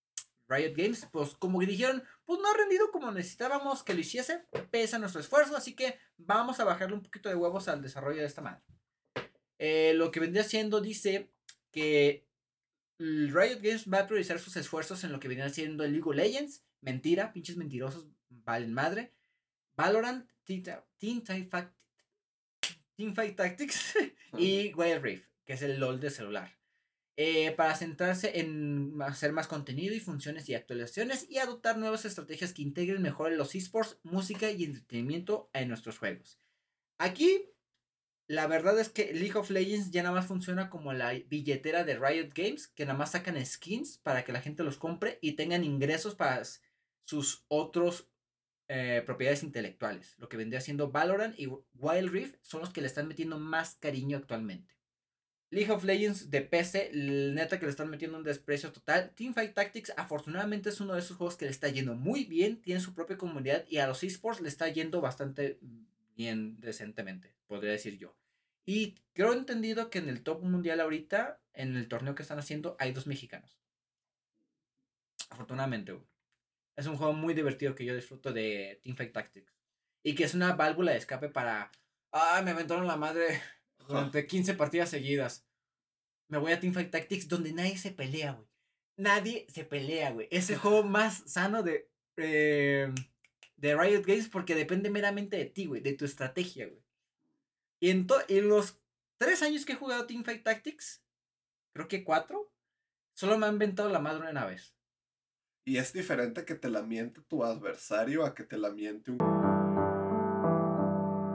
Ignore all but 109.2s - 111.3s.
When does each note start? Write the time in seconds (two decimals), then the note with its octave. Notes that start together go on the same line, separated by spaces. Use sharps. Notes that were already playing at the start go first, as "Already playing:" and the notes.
Already playing: G2 E3 A3
109.43 G2
109.77 G2
110.11 A3
110.44 E3
110.78 G2